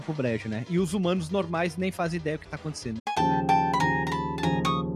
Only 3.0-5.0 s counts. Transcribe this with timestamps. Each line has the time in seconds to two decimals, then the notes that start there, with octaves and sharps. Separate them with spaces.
3.07 G#5
3.16 D#2 C#3 F3 G5 A5
3.49 G5 A5
3.73 B5
3.80 D#2 C#3 F3 G#5 A#5
4.07 A#5
4.12 A5 B5
4.38 A5
4.43 D#2 C#3 F3 G#5 A#5
4.65 C#6 D#6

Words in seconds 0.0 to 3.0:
pro brejo, né? E os humanos normais nem fazem ideia do que tá acontecendo.